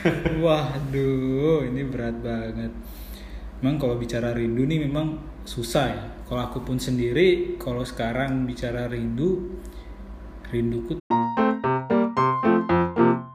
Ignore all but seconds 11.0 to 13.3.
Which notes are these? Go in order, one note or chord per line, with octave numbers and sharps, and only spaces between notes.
A#2 A#5
A3 C4
C3
G3 A#3
C3 C6
F3 A3 C4
F2
C3 F3 A#3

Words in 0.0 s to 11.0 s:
Waduh ini berat banget. Memang kalau bicara rindu nih memang susah ya. Kalau aku pun sendiri kalau sekarang bicara rindu rinduku